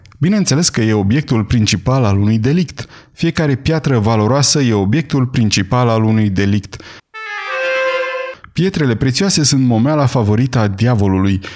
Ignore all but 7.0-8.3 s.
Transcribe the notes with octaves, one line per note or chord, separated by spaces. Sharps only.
A4
G#4
G4
F#4 C5
F4
E4
F4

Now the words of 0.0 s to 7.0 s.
Bineînțeles că e obiectul principal al unui delict. Fiecare piatră valoroasă e obiectul principal al unui delict.